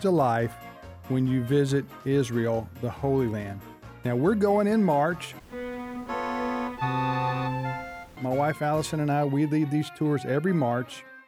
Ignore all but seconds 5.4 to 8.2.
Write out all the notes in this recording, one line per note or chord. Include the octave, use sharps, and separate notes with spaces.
B3
B3 F4 A4 C#5
C3 B3 C4 F#4 A5 D#6
F5